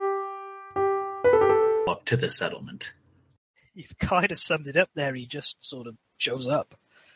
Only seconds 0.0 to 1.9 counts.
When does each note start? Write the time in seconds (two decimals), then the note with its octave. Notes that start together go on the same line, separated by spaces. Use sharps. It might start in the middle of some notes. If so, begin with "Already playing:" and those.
Already playing: G4
0.76 G4
1.24 B4
1.33 A4
1.41 G4
1.49 A4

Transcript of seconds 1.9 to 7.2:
up to the settlement? You've kind of summed it up there. He just sort of shows up.